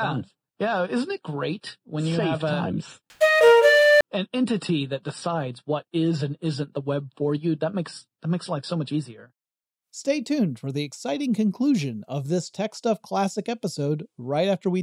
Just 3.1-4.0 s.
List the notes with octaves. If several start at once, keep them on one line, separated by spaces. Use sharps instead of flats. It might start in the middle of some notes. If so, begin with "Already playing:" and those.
D#5
A#4
D5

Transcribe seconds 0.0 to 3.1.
times. Yeah. Isn't it great when you Safe have a, times.